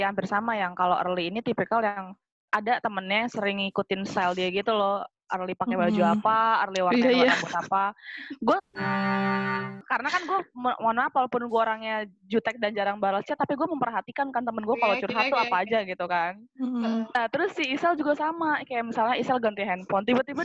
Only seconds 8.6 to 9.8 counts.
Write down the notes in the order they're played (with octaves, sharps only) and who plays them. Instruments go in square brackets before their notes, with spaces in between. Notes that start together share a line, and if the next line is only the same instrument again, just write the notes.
[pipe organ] C3 F#6 [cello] G3